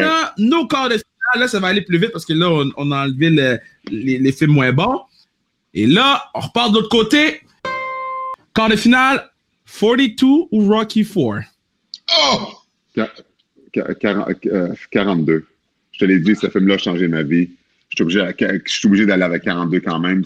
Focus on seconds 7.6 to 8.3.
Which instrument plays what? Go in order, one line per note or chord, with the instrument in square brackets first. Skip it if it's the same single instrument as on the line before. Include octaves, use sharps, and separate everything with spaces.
[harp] C5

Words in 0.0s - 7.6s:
a nos quarts de finale. Là, ça va aller plus vite parce que là, on, on a enlevé le- les, les films moins bons. Et là, on repart de l'autre côté.